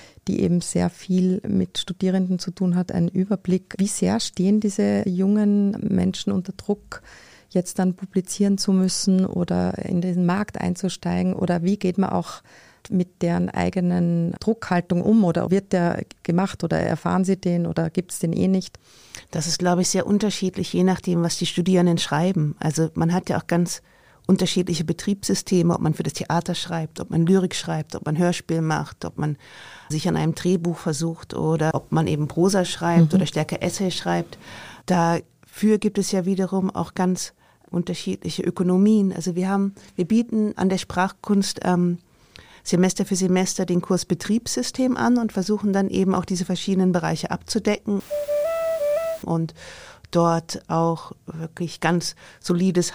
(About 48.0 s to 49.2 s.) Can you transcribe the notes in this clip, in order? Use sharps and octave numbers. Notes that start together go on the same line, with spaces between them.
D5
D5
E5
D5
E5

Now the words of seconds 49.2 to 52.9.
und dort auch wirklich ganz solides